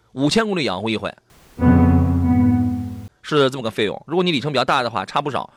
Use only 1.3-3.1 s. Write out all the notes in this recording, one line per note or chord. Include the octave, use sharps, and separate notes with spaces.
F2 C#3 B3
G#2 B3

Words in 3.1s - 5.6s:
是这么个费用。如果你里程比较大的话，差不少。